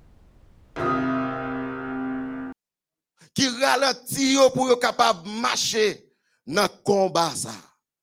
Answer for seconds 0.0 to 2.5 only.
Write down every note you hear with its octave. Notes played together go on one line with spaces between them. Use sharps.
G#1 C3 F4 E5 D#6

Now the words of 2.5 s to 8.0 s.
qui ralentit yo pour yo capable marcher dans combat ça.